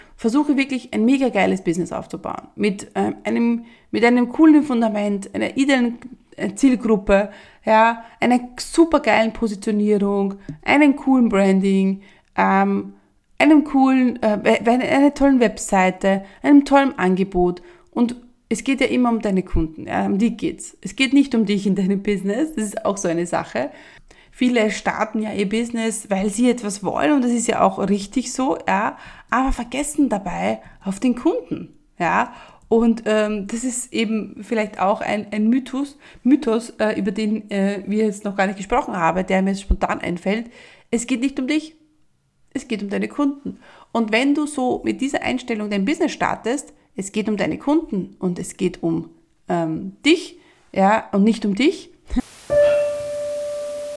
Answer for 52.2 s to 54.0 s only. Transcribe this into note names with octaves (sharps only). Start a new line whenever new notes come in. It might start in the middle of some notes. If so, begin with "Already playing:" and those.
D5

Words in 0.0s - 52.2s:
Versuche wirklich ein mega geiles Business aufzubauen. Mit, ähm, einem, mit einem coolen Fundament, einer idealen äh, Zielgruppe, ja, einer super geilen Positionierung, einem coolen Branding, ähm, einem coolen, äh, einer tollen Webseite, einem tollen Angebot und es geht ja immer um deine Kunden, ja, um die geht's. Es geht nicht um dich in deinem Business, das ist auch so eine Sache. Viele starten ja ihr Business, weil sie etwas wollen und das ist ja auch richtig so, ja, aber vergessen dabei auf den Kunden, ja. Und ähm, das ist eben vielleicht auch ein, ein Mythos, Mythos äh, über den äh, wir jetzt noch gar nicht gesprochen haben, der mir jetzt spontan einfällt. Es geht nicht um dich, es geht um deine Kunden. Und wenn du so mit dieser Einstellung dein Business startest, es geht um deine Kunden und es geht um ähm, dich, ja, und nicht um dich,